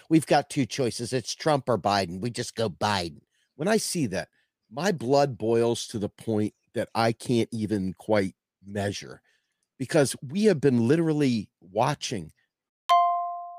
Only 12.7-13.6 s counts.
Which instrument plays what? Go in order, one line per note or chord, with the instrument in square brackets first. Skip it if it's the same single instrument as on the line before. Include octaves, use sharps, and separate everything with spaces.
[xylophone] F5 C6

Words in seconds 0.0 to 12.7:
We've got two choices. It's Trump or Biden. We just go Biden. When I see that, my blood boils to the point that I can't even quite measure because we have been literally watching